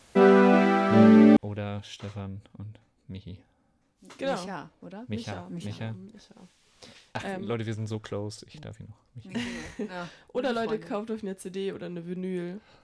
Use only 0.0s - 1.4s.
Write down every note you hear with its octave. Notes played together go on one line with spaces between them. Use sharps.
G3 B3 G4 B4 E5
G3 E4 G4 E5
A2 A3 D4 G4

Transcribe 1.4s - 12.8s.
Oder Stefan und Michi. Genau. Micha, oder? Micha. Micha. Micha. Micha. Ach, Ähm, Leute, wir sind so close. Ich darf ihn noch. Ja. Oder Leute, Freunde. kauft euch eine CD oder eine Vinyl.